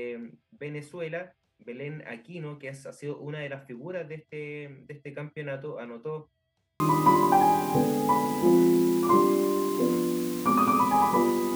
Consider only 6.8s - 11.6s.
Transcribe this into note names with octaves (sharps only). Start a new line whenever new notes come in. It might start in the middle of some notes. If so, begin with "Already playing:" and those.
Already playing: D#3 G3 D4 F4 C6 D6 D#6
B5
G3 D4 F4 B5
C6
B5
G5
G#5
D3 G#3 B3
B5
F3 G#3 C4 F4
D6
G3 D4 F4 C6
F3 B3 D4
B2 G#3 C4 D6
D#6
D6
B5
G#5
B5
G3 B3 F4 B5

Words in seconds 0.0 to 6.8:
Venezuela Belén Aquino, que ha sido una de las figuras de este, de este campeonato, anotó